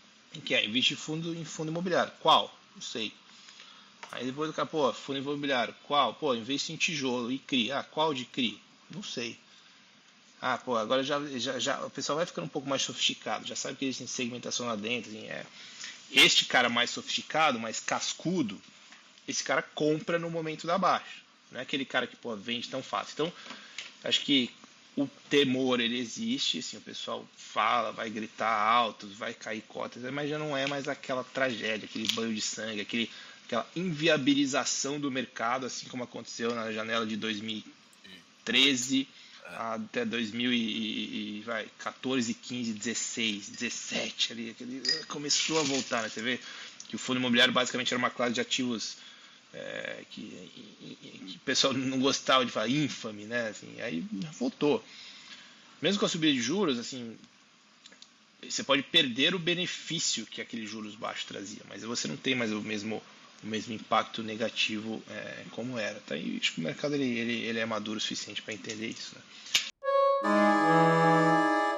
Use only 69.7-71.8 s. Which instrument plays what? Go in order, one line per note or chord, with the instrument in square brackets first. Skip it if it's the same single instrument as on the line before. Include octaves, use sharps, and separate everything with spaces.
[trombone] C5 [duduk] C#5
[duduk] G#3 [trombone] D#4 [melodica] E4 G#4 D5
[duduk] E3
[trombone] D#4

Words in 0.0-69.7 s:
em que é? Investe em fundo, em fundo imobiliário. Qual? Não sei. Aí depois do cara, pô, fundo imobiliário, qual? Pô, investe em tijolo e CRI. Ah, qual de CRI? Não sei. Ah, pô, agora já, já, já o pessoal vai ficando um pouco mais sofisticado, já sabe que existe segmentação lá dentro. Assim, é. Este cara mais sofisticado, mais cascudo, esse cara compra no momento da baixa. Não é aquele cara que pô, vende tão fácil. Então, acho que o temor ele existe, assim, o pessoal fala, vai gritar alto, vai cair cotas, mas já não é mais aquela tragédia, aquele banho de sangue, aquele, aquela inviabilização do mercado, assim como aconteceu na janela de 2013, até 2014, 15, 16, 17 ali, aquele, começou a voltar, né? Você vê que o fundo imobiliário basicamente era uma classe de ativos é, que, que, o pessoal não gostava de falar infame, né? Assim, aí voltou. Mesmo com a subida de juros, assim, você pode perder o benefício que aqueles juros baixos trazia, mas você não tem mais o mesmo o mesmo impacto negativo é, como era. Tá? E acho que o mercado ele, ele, ele é maduro o suficiente para entender isso. Né?